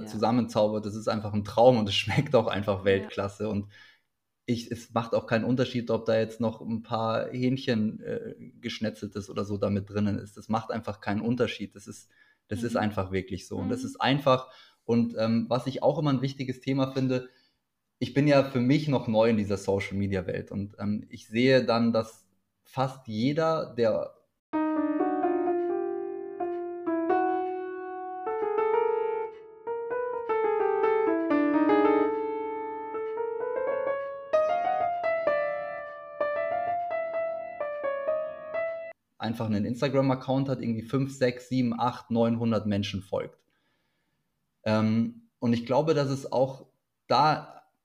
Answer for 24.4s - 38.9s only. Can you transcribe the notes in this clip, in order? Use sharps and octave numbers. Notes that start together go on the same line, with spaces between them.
D#4
D4
F#4
F4
F4
G4
F4
E4
F#4
A4
G#4
A4
A#4
A#4
B4
A#4
A4
G#4
G4
A4
E4
D4
D#4
G#4
A4
A4
A#4
B4
C5
C#5
C5
C#5
D#5
F5
F#5
F5
E5
D5
D5
E5
F5
F5
E5
E5
D5
C#5
D#5
E5